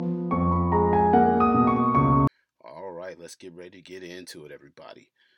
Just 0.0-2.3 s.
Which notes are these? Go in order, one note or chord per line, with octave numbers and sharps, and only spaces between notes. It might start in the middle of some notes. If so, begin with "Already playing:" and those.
Already playing: F3 B3
F2 C#6
B5
G#3 A#5
G#5
A#3 F#5
D#6
B2
C#6
C#2 C#6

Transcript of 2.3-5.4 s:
All right, let's get ready to get into it, everybody.